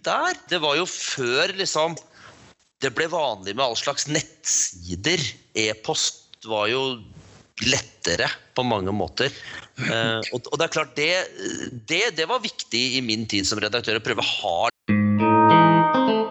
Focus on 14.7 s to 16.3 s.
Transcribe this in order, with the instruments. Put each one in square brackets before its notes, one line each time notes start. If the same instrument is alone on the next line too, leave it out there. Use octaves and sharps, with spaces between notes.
[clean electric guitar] G#2
[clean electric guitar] A2 [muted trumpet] D#4
[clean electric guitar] E3 G#3
C4
A3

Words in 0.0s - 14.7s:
der? Det var jo før liksom det ble vanlig med all slags nettsider. E-post var jo lettere på mange måter. Eh, og, det er klart, det, det, det var viktig i min tid som redaktør å prøve å ha